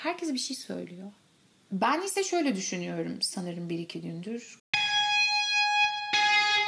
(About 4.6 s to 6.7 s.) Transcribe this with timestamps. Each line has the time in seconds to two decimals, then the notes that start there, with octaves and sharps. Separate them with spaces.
4.74 G#5
6.14 G#4